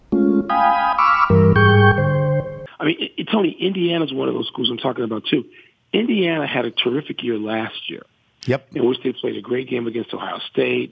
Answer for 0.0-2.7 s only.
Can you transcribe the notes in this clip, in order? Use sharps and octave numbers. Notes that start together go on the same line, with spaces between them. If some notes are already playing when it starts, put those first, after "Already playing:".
G#3 A3 C#4 F4
F5 G5 G#5 B5 D#6
B5 C#6 D6 E6 F6
G2 E3 G3 A#4
G#2 G3 G#4 G5 C#6 G6
D3 C5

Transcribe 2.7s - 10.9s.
I mean, it, it, Tony, Indiana's one of those schools I'm talking about too. Indiana had a terrific year last year. Yep. In which they played a great game against Ohio State.